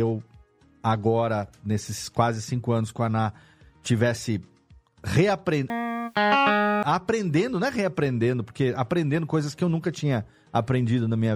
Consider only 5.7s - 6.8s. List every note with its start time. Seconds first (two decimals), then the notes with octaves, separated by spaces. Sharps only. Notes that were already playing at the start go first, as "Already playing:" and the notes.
Already playing: A#3
6.17 G#3
6.32 C#4
6.47 G#3